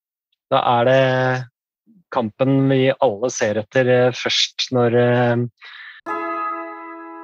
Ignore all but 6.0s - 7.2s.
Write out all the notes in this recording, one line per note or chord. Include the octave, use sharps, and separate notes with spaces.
E4 G#4 E5